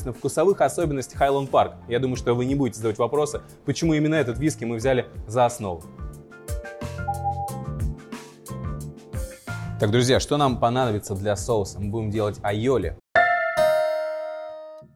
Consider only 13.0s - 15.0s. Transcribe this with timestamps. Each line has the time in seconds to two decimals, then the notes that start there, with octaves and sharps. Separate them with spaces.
13.15 E5 F5 A6
13.57 D#4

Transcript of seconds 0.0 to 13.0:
на вкусовых особенностях Highland Park. Я думаю, что вы не будете задавать вопросы, почему именно этот виски мы взяли за основу. Так, друзья, что нам понадобится для соуса? Мы будем делать айоли